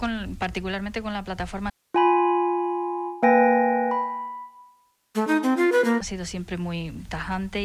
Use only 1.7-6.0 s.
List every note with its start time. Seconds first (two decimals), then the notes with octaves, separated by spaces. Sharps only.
1.94 F4 G#5 B5
3.23 A#3 B4 G5 G#5 A#6
3.91 B5
5.15 A3
5.27 D#4
5.43 C4
5.57 F4
5.72 B4
5.85 A#3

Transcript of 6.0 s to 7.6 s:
ha sido siempre muy tajante